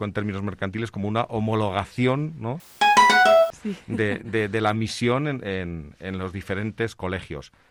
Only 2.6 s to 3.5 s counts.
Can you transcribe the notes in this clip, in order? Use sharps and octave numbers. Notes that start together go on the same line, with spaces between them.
G#5
B5
F#5
E5